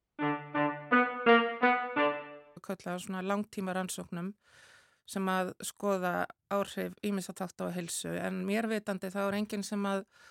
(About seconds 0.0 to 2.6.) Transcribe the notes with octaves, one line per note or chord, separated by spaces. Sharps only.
D3 D4
D3 D4
B3
A#3
B3
D3 D4